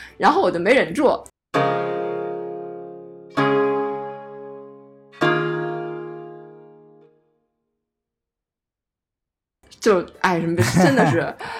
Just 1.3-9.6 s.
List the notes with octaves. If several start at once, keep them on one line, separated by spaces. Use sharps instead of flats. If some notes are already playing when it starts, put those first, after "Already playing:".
C#3 F3 G#3 F4 A#4
C#3 G#3 C#4 G#4
D#3 A#3 F4 G#4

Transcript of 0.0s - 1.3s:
然后我就没忍住，